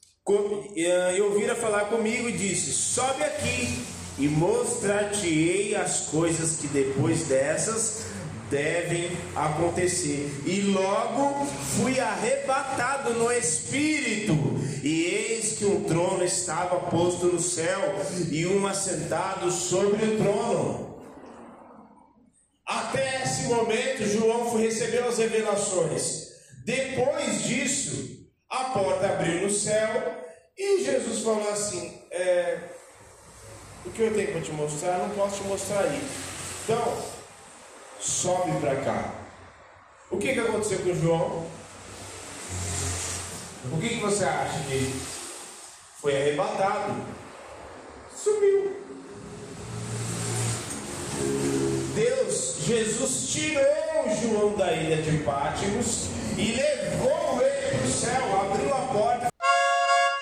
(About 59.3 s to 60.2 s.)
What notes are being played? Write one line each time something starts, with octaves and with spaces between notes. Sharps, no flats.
C#5 F5
C#5 F5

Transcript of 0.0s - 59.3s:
E ouvira falar comigo e disse: Sobe aqui e mostrar-te-ei as coisas que depois dessas devem acontecer. E logo fui arrebatado no espírito, e eis que um trono estava posto no céu, e um assentado sobre o trono. Até esse momento, João recebeu as revelações. Depois disso, a porta abriu no céu e Jesus falou assim: é, O que eu tenho para te mostrar, não posso te mostrar aí. Então, sobe para cá. O que, que aconteceu com João? O que, que você acha que foi arrebatado? Subiu. Deus, Jesus tirou João da ilha de Pátimos e levou ele para o céu, abriu a porta e